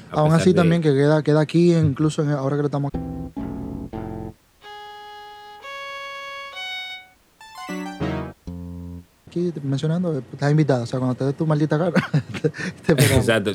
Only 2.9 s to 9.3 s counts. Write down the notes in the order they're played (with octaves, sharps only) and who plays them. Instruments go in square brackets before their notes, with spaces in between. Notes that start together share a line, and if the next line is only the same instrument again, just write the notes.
[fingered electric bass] A#1 D#2 E3 C4
F1 B1 A3 C#4
F1 A2
[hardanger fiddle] G#4
C#5
F#5
[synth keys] A5
F#5 C6
F#3 D4 B6 E7
G5
E2 C#3 F#3 A#3 D#4 E4
[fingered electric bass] F2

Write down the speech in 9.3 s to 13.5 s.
aquí mencionando, estás invitada. O sea, cuando te des tu maldita cara, te, te. Exacto.